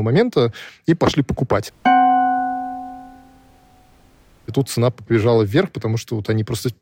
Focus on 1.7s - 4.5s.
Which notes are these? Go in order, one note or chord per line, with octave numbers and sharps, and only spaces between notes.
C4 F#5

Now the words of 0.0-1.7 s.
момента и пошли покупать.